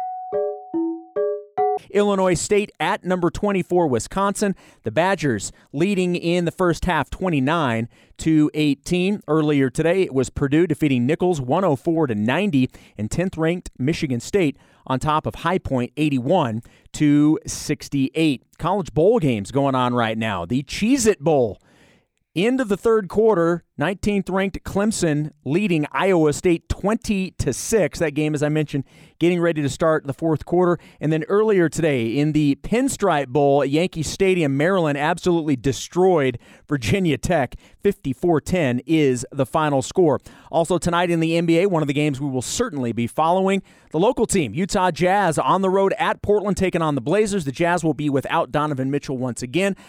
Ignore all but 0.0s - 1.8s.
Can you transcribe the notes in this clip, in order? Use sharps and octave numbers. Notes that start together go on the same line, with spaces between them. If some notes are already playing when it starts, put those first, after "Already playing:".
Already playing: F#5
G#4 D5
E4
G#4 D5
G#4 F#5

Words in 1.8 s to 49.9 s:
Illinois State at number 24, Wisconsin. The Badgers leading in the first half 29 to 18. Earlier today, it was Purdue defeating Nicholls 104 to 90, and 10th ranked Michigan State on top of High Point 81 to 68. College bowl games going on right now. The Cheez It Bowl. End of the third quarter, 19th ranked Clemson leading Iowa State 20 to 6. That game as I mentioned getting ready to start the fourth quarter and then earlier today in the Pinstripe Bowl at Yankee Stadium Maryland absolutely destroyed Virginia Tech 54-10 is the final score. Also tonight in the NBA, one of the games we will certainly be following, the local team Utah Jazz on the road at Portland taking on the Blazers. The Jazz will be without Donovan Mitchell once again.